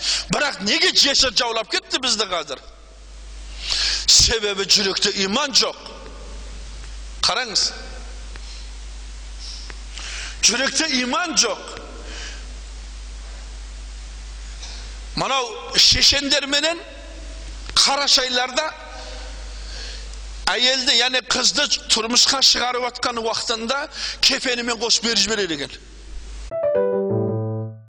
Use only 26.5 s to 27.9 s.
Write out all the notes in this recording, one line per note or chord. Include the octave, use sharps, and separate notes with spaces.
E5
D5
G3 B4
G3
A2
A2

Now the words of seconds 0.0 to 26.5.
Бірақ неге жесір жаулап кетті бізді қазір? Себебі жүректе иман жоқ. Қараңыз. Жүректе иман жоқ. Мынау шешендерменен қарашайларда әйелді яғни қызды тұрмысқа шығарып жатқан уақытында кефенімен қосып беріп жібереді екен